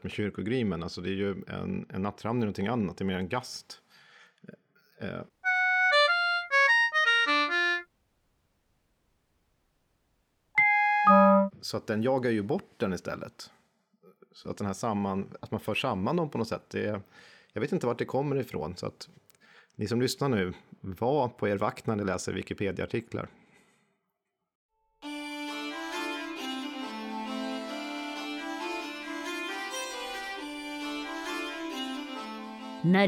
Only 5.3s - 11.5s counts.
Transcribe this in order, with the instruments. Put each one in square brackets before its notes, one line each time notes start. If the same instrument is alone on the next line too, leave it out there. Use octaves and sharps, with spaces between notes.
[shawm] F#5
D5
F5
C#5
A#5
D#5
A#4
D4
F4
[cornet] G#5 [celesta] C7
[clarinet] G3 [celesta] D#6